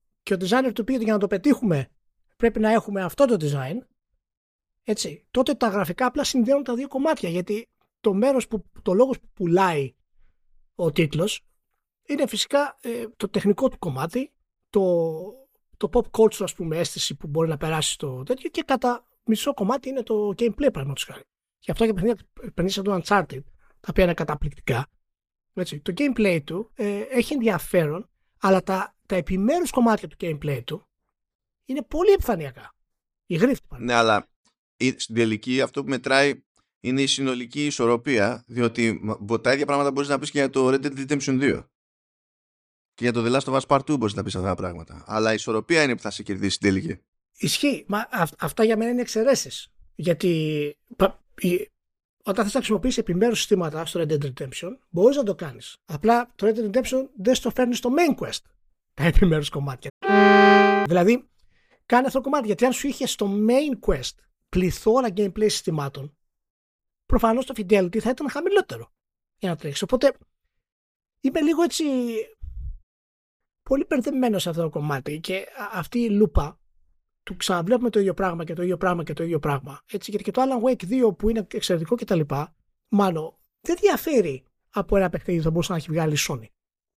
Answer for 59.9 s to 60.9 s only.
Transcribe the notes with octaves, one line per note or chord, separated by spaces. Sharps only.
G#3 G4